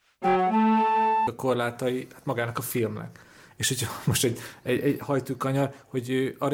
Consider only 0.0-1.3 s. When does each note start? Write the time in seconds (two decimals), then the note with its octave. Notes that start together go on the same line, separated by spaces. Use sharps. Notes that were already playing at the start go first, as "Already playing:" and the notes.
0.24 F#3 G5
0.38 F#5
0.52 A3 A5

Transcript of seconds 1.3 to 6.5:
a korlátai hát magának a filmnek. És hogy most egy, egy, egy hajtőkanyar, hogy arra